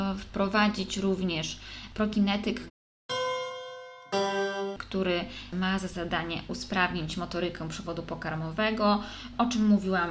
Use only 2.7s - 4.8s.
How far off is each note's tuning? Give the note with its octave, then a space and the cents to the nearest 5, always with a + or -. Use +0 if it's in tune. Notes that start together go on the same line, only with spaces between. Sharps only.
C5 -45 F5 +30 C6 +30
G3 +15 G4 +0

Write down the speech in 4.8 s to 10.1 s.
który ma za zadanie usprawnić motorykę przewodu pokarmowego, o czym mówiłam